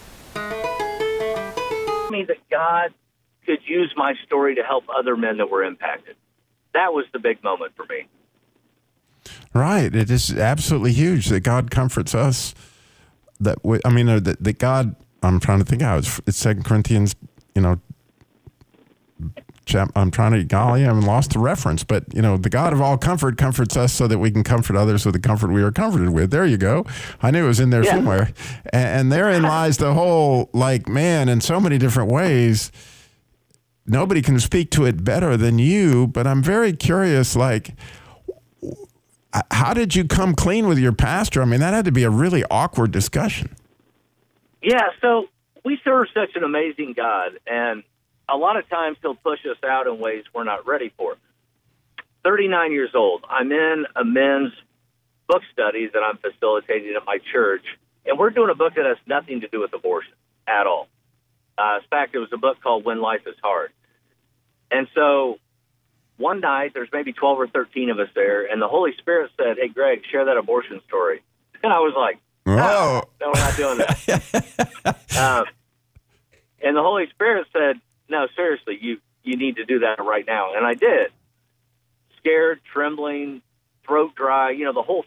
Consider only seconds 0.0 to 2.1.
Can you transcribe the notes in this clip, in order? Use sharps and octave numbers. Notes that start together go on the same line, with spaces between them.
G#3
A3
B4
G#4
A4
A3
G3
B4
A4
G#4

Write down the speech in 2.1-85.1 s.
me that God could use my story to help other men that were impacted. That was the big moment for me. Right. It is absolutely huge that God comforts us. That we, I mean, uh, that, that God. I'm trying to think how it's, it's Second Corinthians. You know. I'm trying to. Golly, I haven't lost the reference. But you know, the God of all comfort comforts us so that we can comfort others with the comfort we are comforted with. There you go. I knew it was in there Yeah. somewhere. And, and therein lies the whole. Like, man, in so many different ways. Nobody can speak to it better than you. But I'm very curious. Like how did you come clean with your pastor? I mean, that had to be a really awkward discussion. Yeah, so we serve such an amazing God, and a lot of times He'll push us out in ways we're not ready for. 39 years old. I'm in a men's book study that I'm facilitating at my church, and we're doing a book that has nothing to do with abortion at all. Uh, in fact, it was a book called When Life is Hard. And so one night, there's maybe 12 or 13 of us there, and the Holy Spirit said, Hey, Greg, share that abortion story. And I was like, Whoa. no, we're not doing that. um, and the Holy Spirit said, "No, seriously, you you need to do that right now." And I did. Scared, trembling, throat dry, you know, the whole